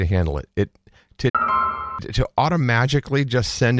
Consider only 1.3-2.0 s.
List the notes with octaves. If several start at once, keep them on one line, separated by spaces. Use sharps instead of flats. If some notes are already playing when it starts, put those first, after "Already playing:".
E6
D6
C6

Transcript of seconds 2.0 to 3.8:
to automatically just send